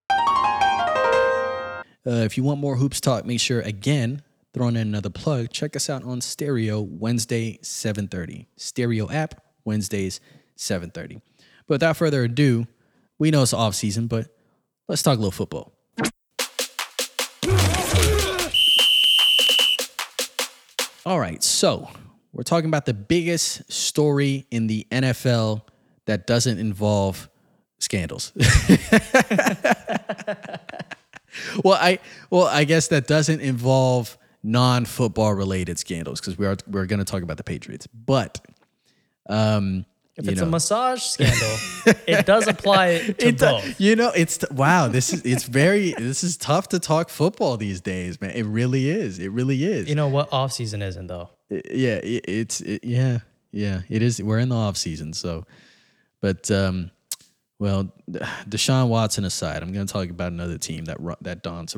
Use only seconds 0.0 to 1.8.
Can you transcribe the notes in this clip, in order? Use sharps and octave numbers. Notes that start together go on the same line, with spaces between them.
G5
A#5
C#6
C6
G#5
G5
F5
D#5
C5
A#4
C5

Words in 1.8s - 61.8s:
Uh, if you want more hoops talk, make sure again throwing in another plug. Check us out on Stereo Wednesday seven thirty. Stereo app Wednesdays seven thirty. But without further ado, we know it's off season, but let's talk a little football. All right, so we're talking about the biggest story in the NFL that doesn't involve scandals. well, I well, I guess that doesn't involve non-football related scandals because we are we're going to talk about the Patriots. But um If it's know. a massage scandal, it does apply to It both. you know, it's wow. This is it's very this is tough to talk football these days, man. It really is. It really is. You know what off season isn't though. yeah, it, it's it, yeah, yeah. It is. We're in the off season, so. But um, well, Deshaun Watson aside, I'm going to talk about another team that that dons the